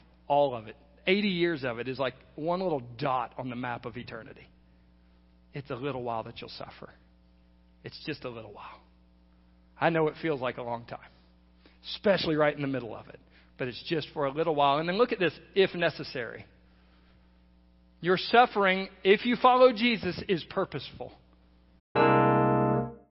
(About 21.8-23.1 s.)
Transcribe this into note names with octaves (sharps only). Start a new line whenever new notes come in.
C2 G#3 A#3 D4 E6